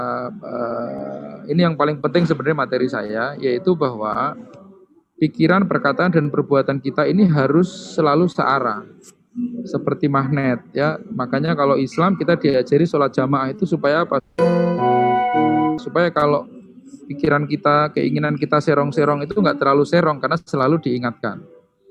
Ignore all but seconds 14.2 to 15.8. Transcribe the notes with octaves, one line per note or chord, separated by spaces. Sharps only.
A2 F3 B4
B2 F#5 B5
A#2 D#3